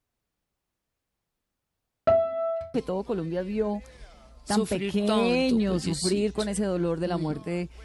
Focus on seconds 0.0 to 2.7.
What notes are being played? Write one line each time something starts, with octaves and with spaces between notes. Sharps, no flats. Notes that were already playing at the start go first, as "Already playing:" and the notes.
E5